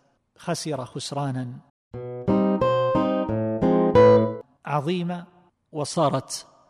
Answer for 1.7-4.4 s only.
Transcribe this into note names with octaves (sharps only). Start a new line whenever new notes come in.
B2
G3 C4 D#4
B2 C5
G3 C4 D#4
A2
F3 G#3 C4 D#4
A2 B4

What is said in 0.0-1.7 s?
خسر خسرانا